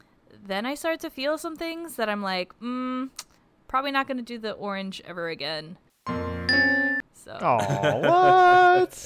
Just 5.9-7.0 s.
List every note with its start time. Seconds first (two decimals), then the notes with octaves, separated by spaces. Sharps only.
6.07 F2 A#2 C6
6.49 C4 C#4 A6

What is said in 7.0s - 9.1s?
So Oh what?